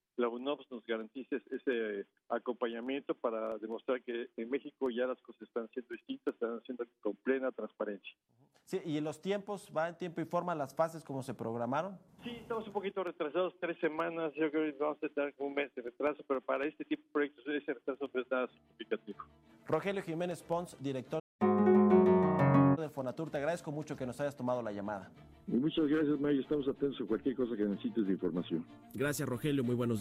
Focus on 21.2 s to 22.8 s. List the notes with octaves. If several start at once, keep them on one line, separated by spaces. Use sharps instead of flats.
G#2 F#4
G#3
F#4
G#2
F#2 F#4
F#2
D#3
C#3
C#4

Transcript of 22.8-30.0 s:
del Fonatur, te agradezco mucho que nos hayas tomado la llamada. muchas gracias, Mayo, estamos atentos a cualquier cosa que necesites de información. Gracias, Rogelio, muy buenos